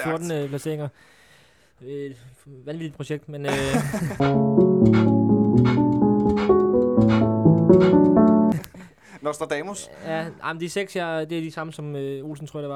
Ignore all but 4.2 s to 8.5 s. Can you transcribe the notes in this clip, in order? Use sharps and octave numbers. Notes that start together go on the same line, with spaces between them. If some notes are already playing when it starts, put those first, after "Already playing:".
Already playing: C#3
A3
F#3
A2
C#4
G#3
B2
D4
G#3
G#3
F#4
B3
A2
A3
E3
F#3
D4
A3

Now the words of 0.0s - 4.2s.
14 øh, placeringer. Øh, vanvittigt projekt, men øh,